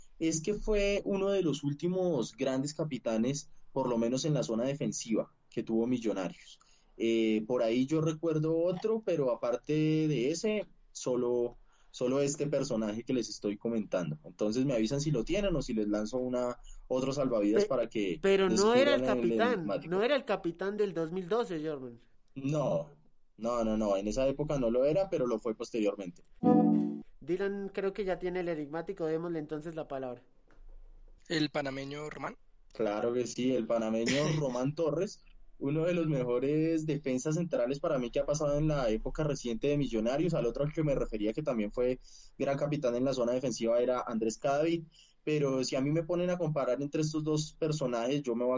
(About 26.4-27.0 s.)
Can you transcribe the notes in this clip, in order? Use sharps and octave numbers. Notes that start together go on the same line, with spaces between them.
F3 A3 B3 D4 F4
B3